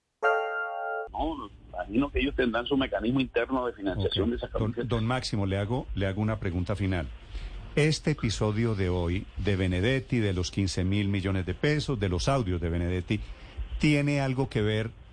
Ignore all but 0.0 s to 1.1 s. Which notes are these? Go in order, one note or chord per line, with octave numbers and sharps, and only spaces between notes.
A4 C#5 D#5 F5 G5 F6